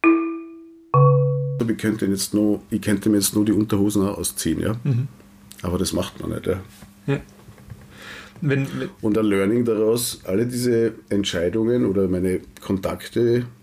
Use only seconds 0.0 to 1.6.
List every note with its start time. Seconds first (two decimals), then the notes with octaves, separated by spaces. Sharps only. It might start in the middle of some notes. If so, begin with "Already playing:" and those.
0.04 E4
0.94 C#3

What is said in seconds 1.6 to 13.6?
habe, ich könnte, jetzt nur, ich könnte mir jetzt nur die Unterhosen ausziehen. Ja? Mhm. Aber das macht man nicht. Ja. ja. Wenn, wenn und ein Learning daraus, alle diese Entscheidungen oder meine Kontakte